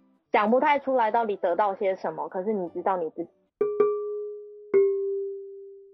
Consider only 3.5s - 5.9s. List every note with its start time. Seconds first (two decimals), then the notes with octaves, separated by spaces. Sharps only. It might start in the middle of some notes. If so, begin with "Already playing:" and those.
3.61 G#4
3.80 G#4
4.74 G4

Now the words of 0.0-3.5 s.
讲不太出来到底得到些什么，可是你知道你自